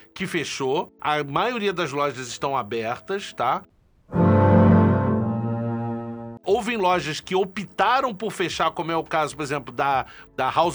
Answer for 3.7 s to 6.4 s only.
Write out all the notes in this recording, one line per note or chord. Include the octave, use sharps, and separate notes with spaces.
G2 C3 F3 A3
A#2